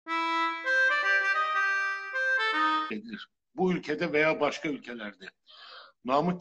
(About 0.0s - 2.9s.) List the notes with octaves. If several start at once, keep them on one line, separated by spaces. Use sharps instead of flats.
E4
C5
D5
G4
G4
D#5
G4
C5
A4
D#4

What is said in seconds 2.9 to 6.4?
edilir. Bu ülkede veya başka ülkelerde. Namık